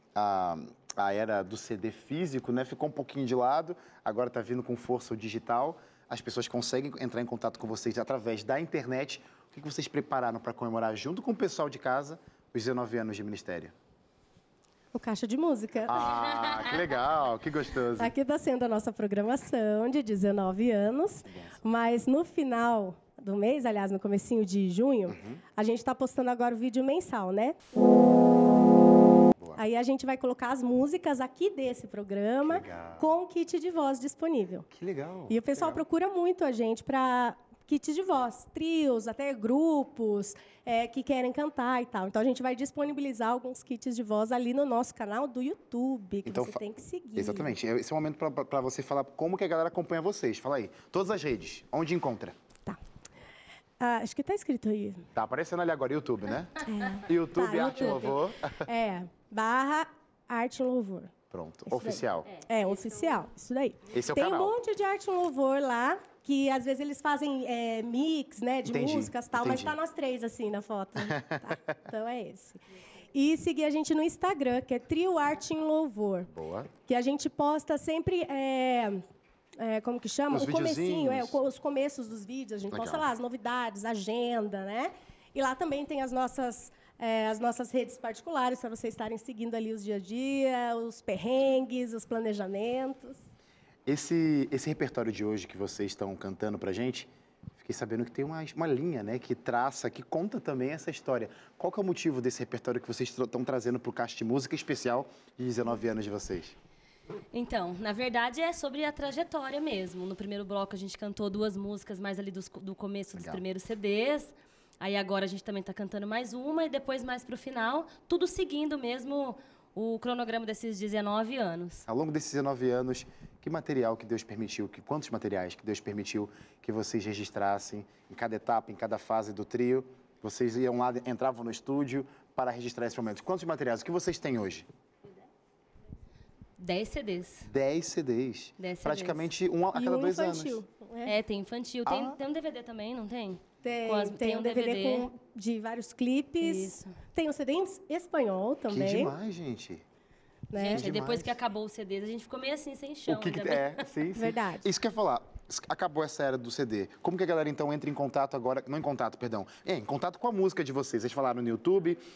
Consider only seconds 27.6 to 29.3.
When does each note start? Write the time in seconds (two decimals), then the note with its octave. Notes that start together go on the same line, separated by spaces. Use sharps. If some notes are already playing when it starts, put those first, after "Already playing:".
27.74 F3 G#3 B3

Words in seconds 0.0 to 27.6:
a, a era do CD físico, né? Ficou um pouquinho de lado, agora está vindo com força o digital. As pessoas conseguem entrar em contato com vocês através da internet. O que vocês prepararam para comemorar junto com o pessoal de casa os 19 anos de ministério? O Caixa de Música. Ah, que legal, que gostoso. Aqui está sendo a nossa programação de 19 anos, mas no final do mês, aliás, no comecinho de junho, a gente está postando agora o vídeo mensal, né?